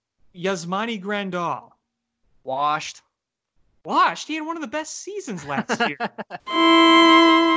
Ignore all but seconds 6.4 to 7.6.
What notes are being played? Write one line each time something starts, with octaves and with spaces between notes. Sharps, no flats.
E4 C6